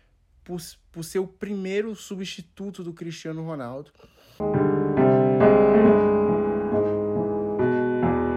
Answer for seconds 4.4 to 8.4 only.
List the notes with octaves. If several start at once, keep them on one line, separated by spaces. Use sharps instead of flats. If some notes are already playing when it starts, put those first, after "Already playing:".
Already playing: D#2 G#3
D3 G3
C3 G3
C2 G#3
A3
G2 G#3
E3
G#2 G#3
E3
B2
E2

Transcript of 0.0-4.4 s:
por, por ser o primeiro substituto do Cristiano Ronaldo.